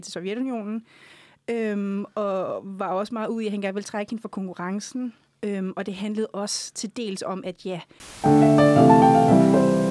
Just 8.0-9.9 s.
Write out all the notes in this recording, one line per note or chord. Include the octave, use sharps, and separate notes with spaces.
D3 A3 G5
E5
D5
C3 E3 A3 F5
A5
G5
F5
C3 E3 G3 E5
C5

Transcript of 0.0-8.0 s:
til Sovjetunionen. Øhm, og var også meget ude i, at han gerne ville trække hende for konkurrencen. Øhm, og det handlede også til dels om, at ja,